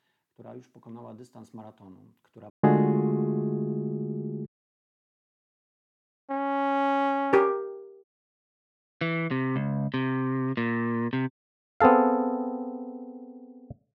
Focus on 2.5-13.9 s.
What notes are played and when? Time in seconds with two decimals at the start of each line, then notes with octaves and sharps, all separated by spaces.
2.63 D3 G#3 A3 F4 F#4 G#4
6.31 C#4
7.33 G4 A#4
9.01 E3
9.31 C3
9.56 C#2
9.94 C3
10.57 A#2
11.13 C3
11.80 B3 C4 G#4 A4 F5